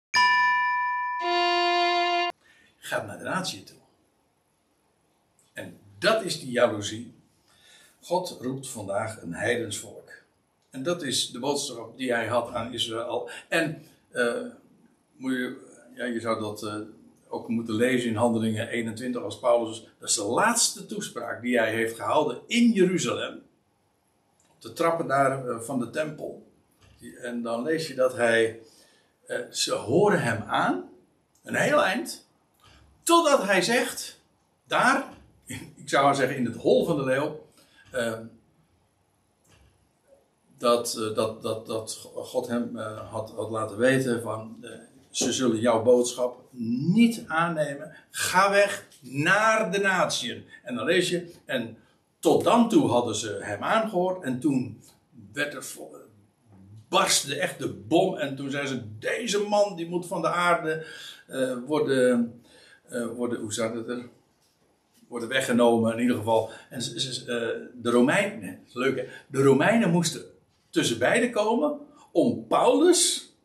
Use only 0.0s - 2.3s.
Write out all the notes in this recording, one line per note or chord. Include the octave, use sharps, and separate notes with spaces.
B5 A6 D7
F4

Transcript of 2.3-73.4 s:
gaat naar de natie toe. En dat is die jaloezie. God roept vandaag een heidens volk. En dat is de boodschap die hij had aan Israël. En eh, moet je, ja, je zou dat eh, ook moeten lezen in Handelingen 21 als Paulus. Dat is de laatste toespraak die hij heeft gehouden in Jeruzalem. Op de trappen daar eh, van de tempel. En dan lees je dat hij. ze horen hem aan. Een heel eind. Totdat hij zegt, daar, ik zou maar zeggen in het hol van de leeuw, uh, dat, uh, dat, dat, dat God hem uh, had, had laten weten van, uh, ze zullen jouw boodschap niet aannemen. Ga weg naar de natieën. En dan lees je, en tot dan toe hadden ze hem aangehoord en toen werd er barstte echt de bom. En toen zei ze: Deze man die moet van de aarde worden, worden. Hoe staat het er? Worden weggenomen in ieder geval. En uh, de Romeinen, leuk hè? De Romeinen moesten tussen beiden komen om Paulus